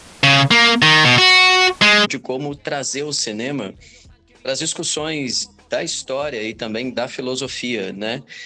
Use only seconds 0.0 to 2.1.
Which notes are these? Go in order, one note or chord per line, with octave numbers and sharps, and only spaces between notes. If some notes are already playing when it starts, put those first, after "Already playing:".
C#3
A#3
D#3
B2
F#4
G#3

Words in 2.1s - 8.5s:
de como trazer o cinema para as discussões da história e também da filosofia, né?